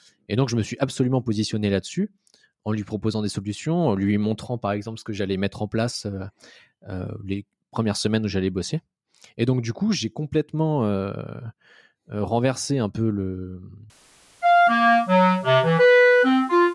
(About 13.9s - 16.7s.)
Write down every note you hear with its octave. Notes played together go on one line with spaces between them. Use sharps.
F5
A#3
F#3
C3
E3
B4
C4
F4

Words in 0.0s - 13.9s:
Et donc je me suis absolument positionné là-dessus, en lui proposant des solutions, en lui montrant par exemple ce que j'allais mettre en place euh, euh, les premières semaines où j'allais bosser. Et donc du coup, j'ai complètement euh, euh renversé un peu le